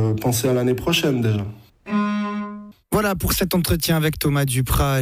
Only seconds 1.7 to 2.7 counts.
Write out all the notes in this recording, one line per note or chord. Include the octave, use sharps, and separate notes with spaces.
G#3